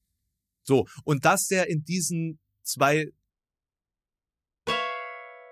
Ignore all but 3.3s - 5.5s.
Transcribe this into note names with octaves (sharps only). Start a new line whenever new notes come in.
B4 C#5 E5 F5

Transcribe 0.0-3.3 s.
So, und dass der in diesen zwei